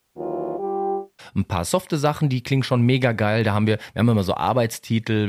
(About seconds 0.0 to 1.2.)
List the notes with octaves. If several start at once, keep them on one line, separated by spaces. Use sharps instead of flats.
D#2 E3 F#3 F4
G3 F4 G4